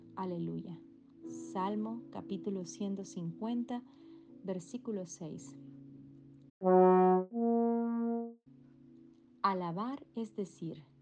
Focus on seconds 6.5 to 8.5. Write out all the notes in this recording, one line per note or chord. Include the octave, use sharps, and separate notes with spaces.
F#3
A#3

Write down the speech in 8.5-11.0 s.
Alabar es decir,